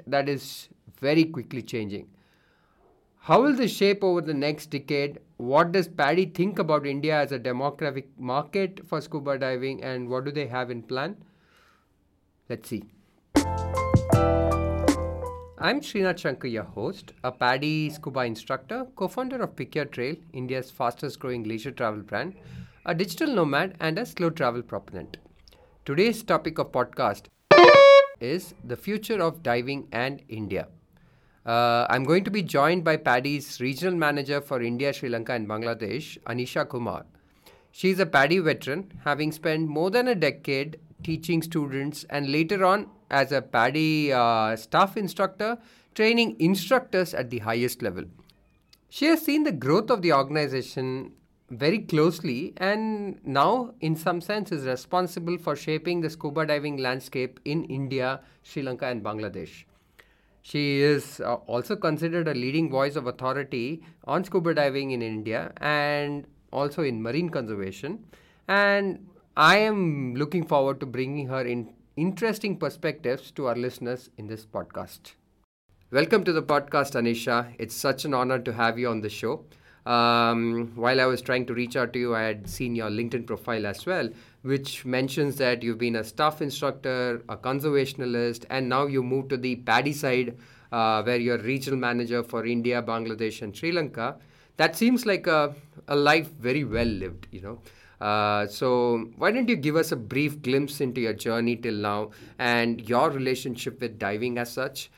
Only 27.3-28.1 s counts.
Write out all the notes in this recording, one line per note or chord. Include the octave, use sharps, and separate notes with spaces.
D5
F4
B4
D5
C#5